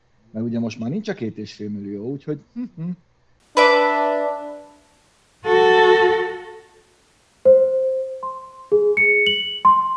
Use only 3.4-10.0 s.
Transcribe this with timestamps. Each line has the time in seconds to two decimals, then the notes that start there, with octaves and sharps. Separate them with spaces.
3.57 D4 B4 E5 D6
5.45 F#4 A4
7.45 C5
8.23 C6
8.72 G#4
8.97 C#7
9.26 F#7
9.65 C6